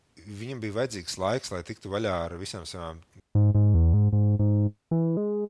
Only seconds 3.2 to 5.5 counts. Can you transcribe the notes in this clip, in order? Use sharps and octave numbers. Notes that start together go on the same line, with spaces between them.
G#2
G#2
E2
G#2
G#2
G#2
E3
G#3